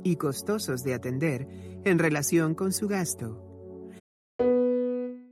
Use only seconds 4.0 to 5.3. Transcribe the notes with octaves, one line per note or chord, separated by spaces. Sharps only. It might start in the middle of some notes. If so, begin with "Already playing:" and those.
B3